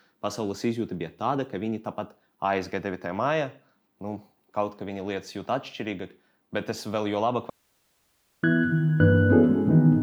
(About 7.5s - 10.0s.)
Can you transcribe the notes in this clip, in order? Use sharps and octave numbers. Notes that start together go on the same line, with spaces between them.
E3 B3 E4 F#6 G#6
D#3
G2 E3 A#3 D4 B4 F#6
B3 C#4 E4 F#4 G#4 A4
G#3
A#2 D#3 E3 B3 D#4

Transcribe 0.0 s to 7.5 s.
pasaules izjūta bija tāda, ka viņi tāpat aizgāja 9. maijā. Nu, kaut kā viņa lietas jūt atšķirīgāk. Bet es vēl jo labāk